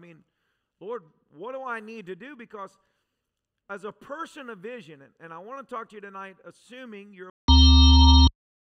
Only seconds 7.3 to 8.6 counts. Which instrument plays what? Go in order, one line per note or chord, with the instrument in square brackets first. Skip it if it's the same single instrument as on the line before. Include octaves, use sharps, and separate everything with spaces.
[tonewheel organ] D2 C4 A#5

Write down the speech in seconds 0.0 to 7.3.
mean, Lord, what do I need to do? Because as a person of vision, and I want to talk to you tonight, assuming you're